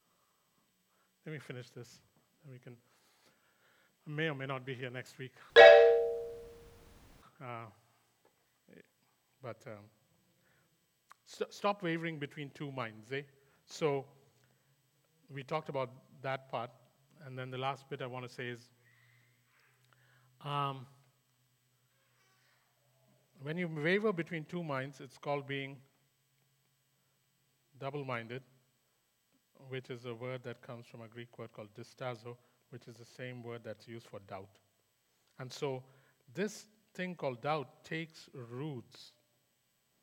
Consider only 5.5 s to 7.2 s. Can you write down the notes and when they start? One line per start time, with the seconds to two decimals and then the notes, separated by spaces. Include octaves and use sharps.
5.56 A#4 D5 E5 G5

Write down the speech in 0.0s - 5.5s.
Let me finish this, we can. I may or may not be here next week,